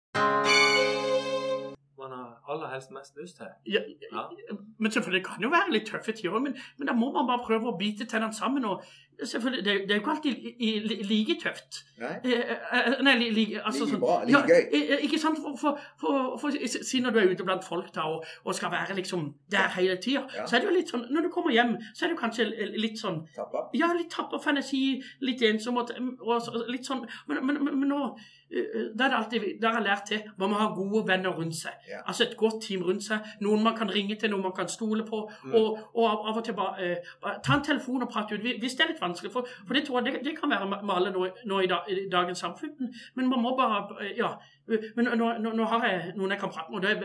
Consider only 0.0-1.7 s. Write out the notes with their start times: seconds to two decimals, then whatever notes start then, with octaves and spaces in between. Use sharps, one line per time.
0.15 C#3 G#3 C4
0.45 G#4 D6 F#6 C#7
0.77 C5